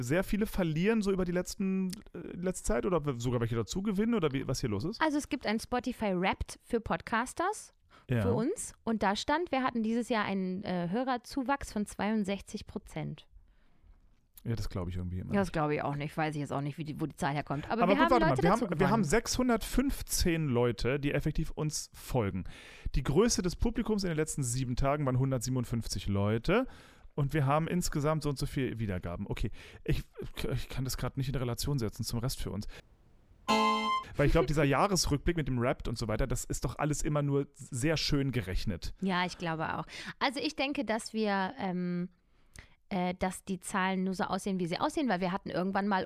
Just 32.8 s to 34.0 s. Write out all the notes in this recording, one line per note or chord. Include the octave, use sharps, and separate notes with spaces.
A3 C#4 C6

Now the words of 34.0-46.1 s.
Weil ich glaube, dieser Jahresrückblick mit dem Rap und so weiter, das ist doch alles immer nur sehr schön gerechnet. Ja, ich glaube auch. Also ich denke, dass wir, ähm, äh, dass die Zahlen nur so aussehen, wie sie aussehen, weil wir hatten irgendwann mal